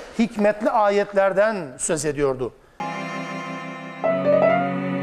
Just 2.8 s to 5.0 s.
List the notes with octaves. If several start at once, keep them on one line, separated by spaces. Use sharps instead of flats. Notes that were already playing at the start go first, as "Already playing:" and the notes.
Already playing: E3 G3 C4 F4 G#5
C#3 F#3 B3 E5
D5
D#5
E5
F5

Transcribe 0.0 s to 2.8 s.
Hikmetli ayetlerden söz ediyordu.